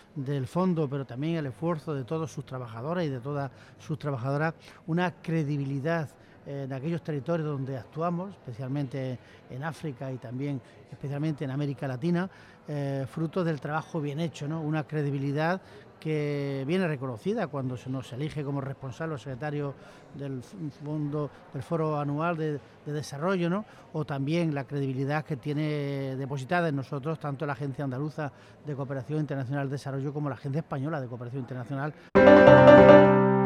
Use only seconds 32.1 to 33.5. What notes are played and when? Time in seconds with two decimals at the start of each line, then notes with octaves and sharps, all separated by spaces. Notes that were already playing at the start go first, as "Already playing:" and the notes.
32.15 G3 C4
32.27 D4
32.36 C4
32.47 C3 D4
32.58 C4
32.67 D4
32.77 G3 C4
32.89 D4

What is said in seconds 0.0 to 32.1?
del fondo, pero también al esfuerzo de todos sus trabajadores y de todas sus trabajadoras, una credibilidad en aquellos territorios donde actuamos, especialmente en África y también especialmente en América Latina, eh, fruto del trabajo bien hecho, ¿no? una credibilidad que viene reconocida cuando se nos elige como responsable o secretario del fondo del foro anual de, desarrollo, ¿no? o también la credibilidad que tiene depositada en nosotros tanto la Agencia Andaluza de Cooperación Internacional al Desarrollo como la Agencia Española de Cooperación Internacional